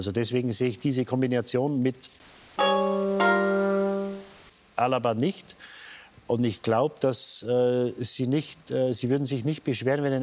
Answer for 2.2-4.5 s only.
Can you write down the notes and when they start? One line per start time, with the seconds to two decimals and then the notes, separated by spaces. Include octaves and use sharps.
2.59 G3 G#4 C#5
3.20 F4 A#4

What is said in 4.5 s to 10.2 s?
Alaba nicht. Und ich glaube, dass äh, sie nicht, äh, sie würden sich nicht beschweren, wenn ein